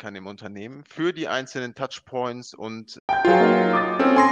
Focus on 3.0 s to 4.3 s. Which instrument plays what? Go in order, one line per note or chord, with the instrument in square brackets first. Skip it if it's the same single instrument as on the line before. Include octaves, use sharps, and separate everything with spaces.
[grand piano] G5 G6
[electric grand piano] F#3 F4 [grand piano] G#4 B4 F5
[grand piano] A#3 D#4
D6 D#6 A6
[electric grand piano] C4 C#4 A4
G#5 C6 A#6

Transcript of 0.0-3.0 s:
kann im Unternehmen, für die einzelnen Touchpoints und